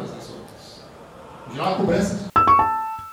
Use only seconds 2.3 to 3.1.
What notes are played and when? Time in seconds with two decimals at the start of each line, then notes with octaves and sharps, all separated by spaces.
2.36 E6
2.47 C#6
2.59 A5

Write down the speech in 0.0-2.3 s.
as outras. Em geral, a cobrança do